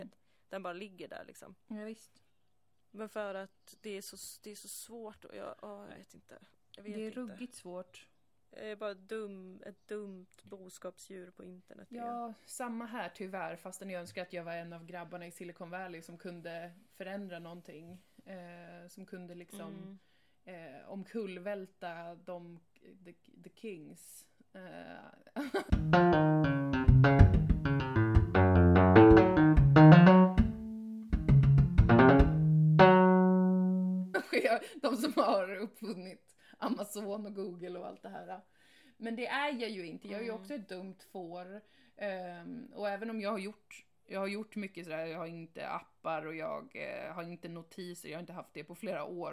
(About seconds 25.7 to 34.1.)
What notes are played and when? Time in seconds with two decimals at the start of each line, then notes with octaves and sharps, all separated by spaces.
25.72 D#3
25.93 F3
26.12 D#3
26.44 C#3
26.73 C3
26.88 C3
27.04 C#3
27.19 F#2
27.34 D#3
27.49 D#3
27.65 C#3
27.80 C3
27.95 A2
28.15 F2
28.35 F#2
28.55 F2
28.75 F#2
28.96 A2
29.10 F3
29.16 F#3
29.36 D#3
29.57 C#3
29.76 D#3
29.92 F3
30.06 F#3
30.38 A3
31.13 D#3
31.29 C#3
31.43 C#3
31.58 F3
31.78 A2
31.89 A#2
31.99 C3
32.09 C#3
32.19 D#3
32.79 F#3